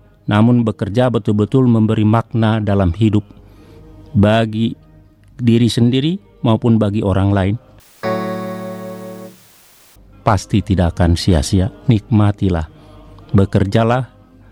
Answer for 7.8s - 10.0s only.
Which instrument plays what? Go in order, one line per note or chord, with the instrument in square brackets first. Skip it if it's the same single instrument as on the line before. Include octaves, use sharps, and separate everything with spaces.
[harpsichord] A2 F#3